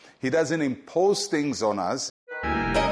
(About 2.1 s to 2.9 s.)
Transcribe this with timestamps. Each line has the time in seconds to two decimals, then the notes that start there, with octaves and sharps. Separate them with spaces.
2.28 D#3 B4
2.43 D2 G3 A#3 E4 G#5
2.60 F1
2.74 C3 C#4 A#4 D#5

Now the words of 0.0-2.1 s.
He doesn't impose things on us,